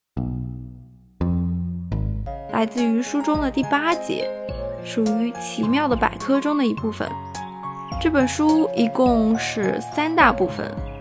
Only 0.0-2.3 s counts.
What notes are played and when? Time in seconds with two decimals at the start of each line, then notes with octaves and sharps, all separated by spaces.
0.17 B1
1.21 F2
1.92 G#1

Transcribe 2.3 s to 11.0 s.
来自于书中的第八节，属于奇妙的百科中的一部分。这本书一共是三大部分，